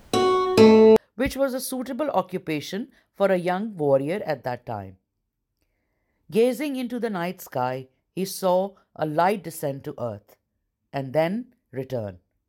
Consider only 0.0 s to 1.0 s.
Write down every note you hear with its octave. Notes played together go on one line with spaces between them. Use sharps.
F#4
A3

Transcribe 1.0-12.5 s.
which was a suitable occupation for a young warrior at that time. Gazing into the night sky, he saw a light descend to earth and then return,